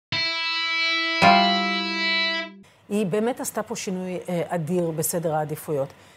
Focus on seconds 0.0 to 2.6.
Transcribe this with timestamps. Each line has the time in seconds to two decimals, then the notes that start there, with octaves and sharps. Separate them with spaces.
0.13 E4
1.22 G3 F4